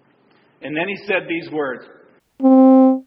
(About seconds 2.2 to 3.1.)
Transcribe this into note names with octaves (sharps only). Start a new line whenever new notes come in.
C4